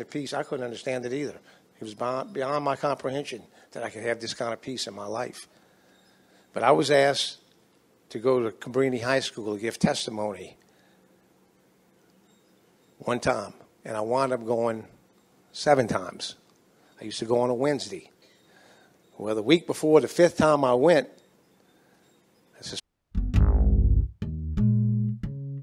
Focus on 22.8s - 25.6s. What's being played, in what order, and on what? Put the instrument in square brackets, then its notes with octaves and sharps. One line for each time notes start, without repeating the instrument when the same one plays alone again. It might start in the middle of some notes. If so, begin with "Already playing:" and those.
[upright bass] F#1 B3
G1 C2
D#2
A#2 G#3
C#3